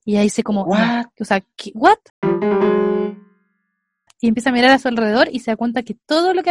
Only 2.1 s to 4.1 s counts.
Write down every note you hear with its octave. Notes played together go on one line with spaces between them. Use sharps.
F3 G3
G#3
G3
F#3 G#3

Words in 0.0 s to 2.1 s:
Y ahí dice como, What? o sea, ¿qué- ¿what?